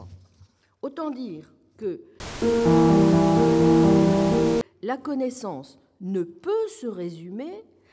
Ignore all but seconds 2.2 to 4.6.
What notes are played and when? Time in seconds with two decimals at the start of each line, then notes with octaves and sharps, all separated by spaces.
2.42 A#3
2.65 E3
2.89 G3
3.13 E3
3.36 A#3
3.59 E3
3.84 G3
4.07 E3
4.31 A#3